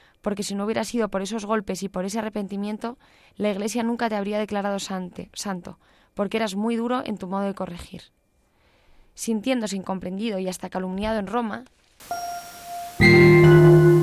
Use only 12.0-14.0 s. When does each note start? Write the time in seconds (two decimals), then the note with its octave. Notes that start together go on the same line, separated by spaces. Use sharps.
12.11 F5
13.00 D#2 A2 G3 F4 G5 B6 C7
13.43 E2 D#3 E5 F#6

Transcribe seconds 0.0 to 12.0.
porque si no hubiera sido por esos golpes y por ese arrepentimiento, la Iglesia nunca te habría declarado santo, porque eras muy duro en tu modo de corregir. Sintiéndose incomprendido y hasta calumniado en Roma,